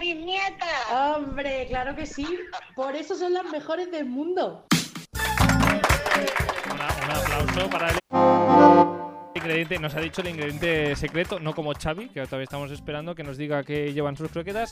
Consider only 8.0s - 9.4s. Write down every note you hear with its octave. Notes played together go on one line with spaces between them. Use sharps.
G#2 F3 C4
G2 F3 C4
D4